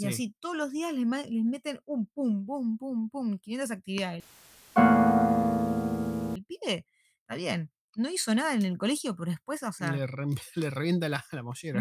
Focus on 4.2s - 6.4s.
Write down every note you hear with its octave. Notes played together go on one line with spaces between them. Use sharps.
E2 A#2 A3 F5 F#5 C#6